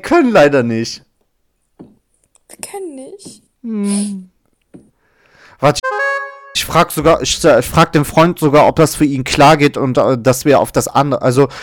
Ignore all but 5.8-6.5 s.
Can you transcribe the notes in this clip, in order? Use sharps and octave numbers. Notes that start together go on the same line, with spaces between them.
C5
G#4
C#5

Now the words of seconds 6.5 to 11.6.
ich frag sogar, ich, äh, ich frag den Freund sogar, ob das für ihn klar geht und äh, dass wir auf das andere, also